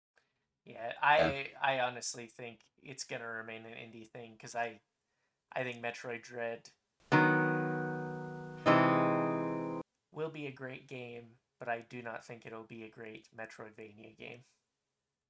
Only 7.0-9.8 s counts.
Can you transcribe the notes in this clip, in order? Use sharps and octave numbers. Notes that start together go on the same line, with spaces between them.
D#3 F#3 B3
C3 E3 G#3 C4 D#4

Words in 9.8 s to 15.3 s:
will be a great game, but I do not think it'll be a great Metroidvania game.